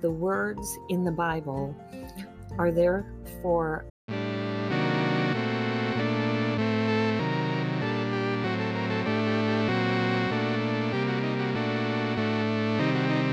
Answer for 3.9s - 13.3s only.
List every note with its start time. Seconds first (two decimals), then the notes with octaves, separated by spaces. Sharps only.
4.08 A2 G3 D4
4.70 C3 D#3 F#3 A#3 D4 F#4
5.33 A#2 A3 C4
5.95 A#2 A3 D4
6.57 A2 A3 C4
6.88 A4
7.19 C3 D#3 F#3 A#4
7.81 A#2 G3 D4 A4
8.13 G4
8.44 A2 F#3 C4 F#4
8.60 A4
8.75 A#4
8.90 A4
9.06 A2 A3 D4 G4
9.27 G4
9.47 G4
9.68 A#2 F#3 C4 F#4
10.31 A#2 A3 D4
10.92 C3 G3 A#3 G4
11.08 F#4
11.23 D#4
11.39 F#4
11.55 A#2 A3 D4 F#4
12.17 A2 A3 D4
12.79 C3 D#3 G3 C4 D#4
12.95 F#4
13.10 D#4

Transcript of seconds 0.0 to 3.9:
the words in the Bible are there for